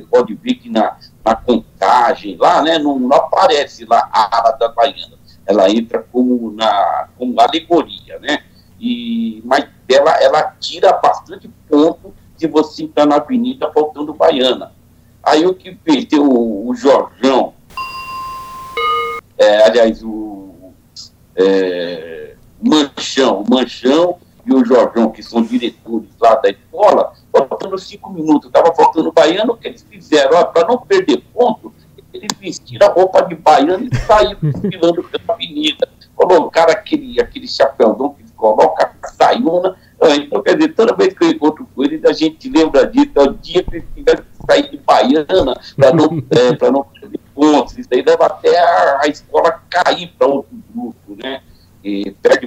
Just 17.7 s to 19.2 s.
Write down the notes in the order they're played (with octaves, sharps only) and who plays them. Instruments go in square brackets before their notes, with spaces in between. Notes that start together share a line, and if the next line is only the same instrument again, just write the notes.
[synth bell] C6
A#4